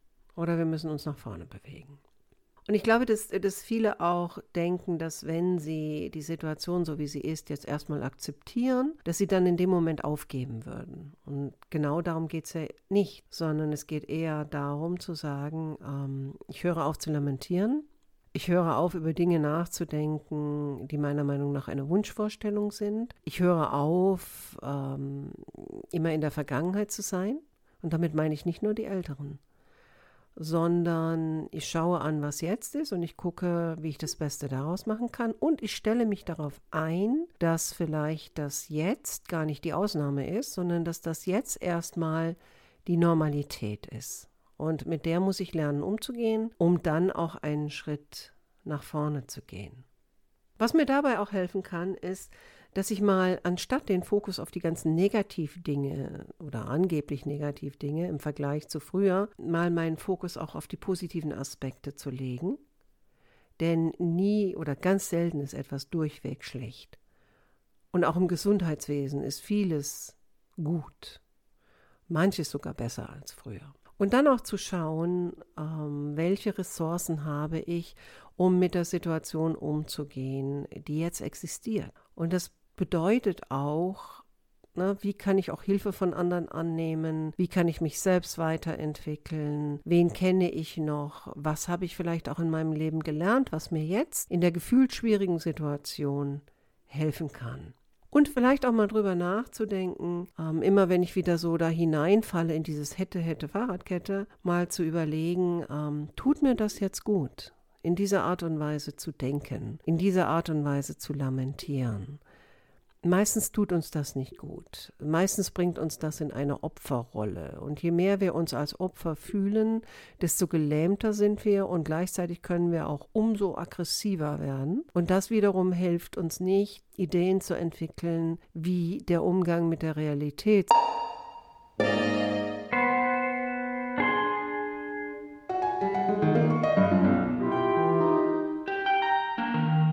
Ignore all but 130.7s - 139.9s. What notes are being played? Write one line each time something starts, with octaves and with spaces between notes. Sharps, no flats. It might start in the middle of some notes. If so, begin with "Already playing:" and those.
A#5
G#2 A#3 D5 D#5
B3 C5
D4 G#4 C6
F#4
G#5
G3
F#5
G#3
D#3
A#3
C#6
D#5
G2
F#2
B1
B2 E4 F4 G4
G5
E3
D#4
G4
G5
A#5
A#3 D4
D#3 A#4